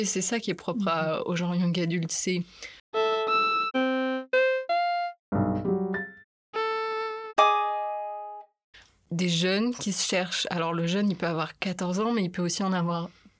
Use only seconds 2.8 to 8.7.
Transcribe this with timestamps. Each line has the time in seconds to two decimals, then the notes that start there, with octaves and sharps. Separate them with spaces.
2.94 A4 E5
3.28 E6
3.74 C4
4.33 C5
4.69 F5
5.32 B1 G2
5.65 F#3 G3
5.94 A6
6.54 A4
7.38 G#4 D#5 D6 D#6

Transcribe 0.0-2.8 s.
C'est ça qui est propre à- au genre young adulte. C'est